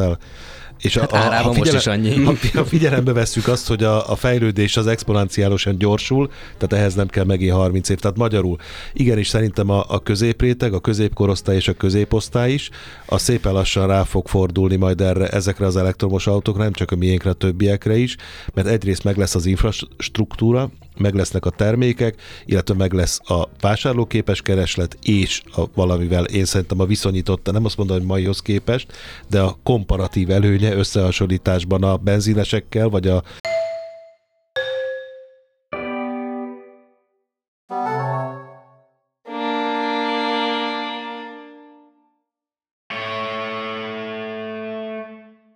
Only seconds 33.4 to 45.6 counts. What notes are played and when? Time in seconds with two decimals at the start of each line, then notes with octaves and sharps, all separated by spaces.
33.45 E5
34.56 C5
35.73 B3 G4 D5
37.70 G3 B3
37.85 C3 A4 F#5 A5
37.99 C#5
38.13 C#5
39.29 A#3 D4
42.91 A3 C#5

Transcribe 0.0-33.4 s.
el. És Hát árában most is annyi. Ha, figyelembe vesszük azt, hogy a, a fejlődés az exponenciálisan gyorsul, tehát ehhez nem kell megint 30 év. Tehát magyarul igenis szerintem a, a középréteg, a középkorosztály és a középosztály is, a szépen lassan rá fog fordulni majd erre, ezekre az elektromos autókra, nem csak a miénkre, a többiekre is, mert egyrészt meg lesz az infrastruktúra, meg lesznek a termékek, illetve meg lesz a vásárlóképes kereslet, és a, valamivel én szerintem a viszonyított, nem azt mondom, hogy maihoz képest, de a komparatív előnye összehasonlításban a benzinesekkel, vagy a